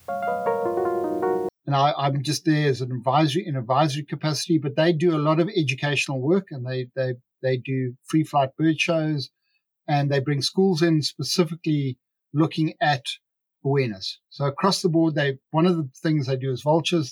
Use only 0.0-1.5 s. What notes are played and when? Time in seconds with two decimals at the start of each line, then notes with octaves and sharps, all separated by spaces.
0.08 C#5 F5
0.22 F5
0.27 B4 D#5
0.46 A#4 C#5
0.66 F4
0.77 F#4
0.85 F4
1.04 D#4
1.23 F#4 A#4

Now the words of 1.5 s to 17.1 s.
and I, am just there as an advisory in advisory capacity. But they do a lot of educational work, and they they they do free flight bird shows, and they bring schools in specifically looking at awareness. So across the board, they one of the things they do is vultures.